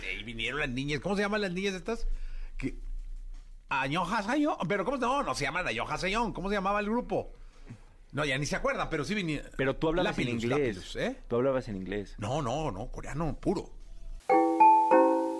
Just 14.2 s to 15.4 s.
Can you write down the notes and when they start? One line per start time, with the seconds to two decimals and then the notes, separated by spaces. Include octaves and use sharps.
14.29 E4 G#4 B4 G5
14.60 A5
14.91 C#4 E4 G4 C5 A#5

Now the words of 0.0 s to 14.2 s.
Y vinieron las niñas. ¿Cómo se llaman las niñas estas? Que... Añoja Sayón. Pero ¿cómo se No, no se llaman Añoja Sayón. ¿Cómo se llamaba el grupo? No, ya ni se acuerdan, pero sí vinieron. Pero tú hablabas Lapilus, en inglés. Lapilus, ¿eh? Tú hablabas en inglés. No, no, no, coreano puro.